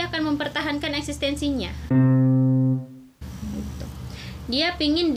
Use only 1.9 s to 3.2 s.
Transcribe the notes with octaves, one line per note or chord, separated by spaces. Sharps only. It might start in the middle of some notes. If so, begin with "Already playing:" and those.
C3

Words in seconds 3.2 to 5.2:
gitu. dia pingin